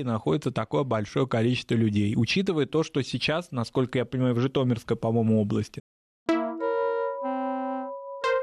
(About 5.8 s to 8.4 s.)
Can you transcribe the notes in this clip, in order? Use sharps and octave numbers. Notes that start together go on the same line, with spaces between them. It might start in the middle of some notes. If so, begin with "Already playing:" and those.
A#3 E4
A#4 C#5 B5
C4
A#4 C5